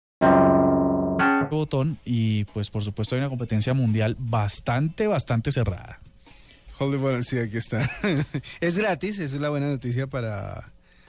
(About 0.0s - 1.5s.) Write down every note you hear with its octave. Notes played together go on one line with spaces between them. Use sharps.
C#2 F#2 G3 C4
C#4 G#4 F#5 G5 A5